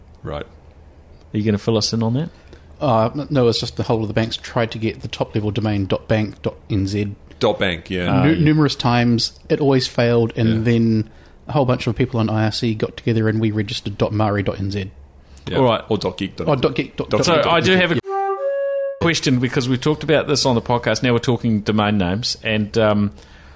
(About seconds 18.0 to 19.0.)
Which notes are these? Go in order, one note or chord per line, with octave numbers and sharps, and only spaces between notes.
G4
C#5